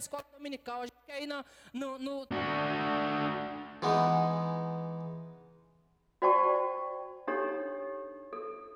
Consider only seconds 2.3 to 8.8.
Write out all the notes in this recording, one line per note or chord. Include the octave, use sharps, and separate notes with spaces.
D4 F#4
E3 G#3 B3 D#4
F#4 C5 D5 G5 A5 C#6
D4 D#4 G4 A4 C#5
A4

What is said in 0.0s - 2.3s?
escola dominical, a gente quer ir na, no, no,